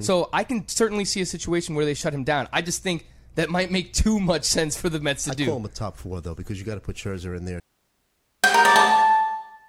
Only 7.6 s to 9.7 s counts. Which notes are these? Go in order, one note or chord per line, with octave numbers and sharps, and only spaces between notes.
G5
A#4
D5
A5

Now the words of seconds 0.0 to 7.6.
So I can certainly see a situation where they shut him down. I just think that might make too much sense for the Mets to I do. I call him a top four though because you got to put Scherzer in there,